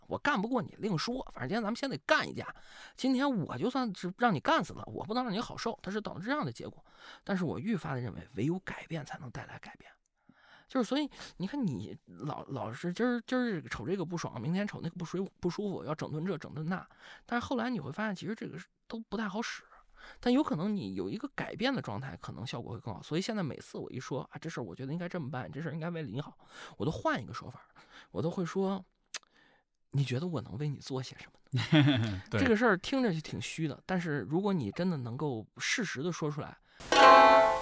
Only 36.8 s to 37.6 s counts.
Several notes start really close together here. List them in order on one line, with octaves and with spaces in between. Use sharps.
F#4 C#4 A3 C4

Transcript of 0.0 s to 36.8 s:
我干不过你另说，反正今天咱们先得干一架。今天我就算是让你干死了，我不能让你好受。它是导致这样的结果。但是我愈发的认为，唯有改变才能带来改变。就是所以你看，你老老是今儿今儿瞅这个不爽，明天瞅那个不舒不舒服，要整顿这整顿那，但是后来你会发现，其实这个都不太好使。但有可能你有一个改变的状态，可能效果会更好。所以现在每次我一说啊，这事儿我觉得应该这么办，这事儿应该为了你好，我都换一个说法，我都会说，你觉得我能为你做些什么呢？这个事儿听着就挺虚的，但是如果你真的能够适时的说出来，